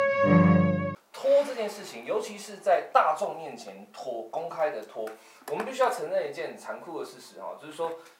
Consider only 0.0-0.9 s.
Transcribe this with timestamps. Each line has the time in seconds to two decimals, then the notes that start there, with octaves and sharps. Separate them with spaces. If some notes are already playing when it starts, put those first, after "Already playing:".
Already playing: C#5
0.24 G2 D3 F3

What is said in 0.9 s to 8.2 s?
拖这件事情，尤其是在大众面前拖、公开的拖，我们必须要承认一件残酷的事实哈，就是说。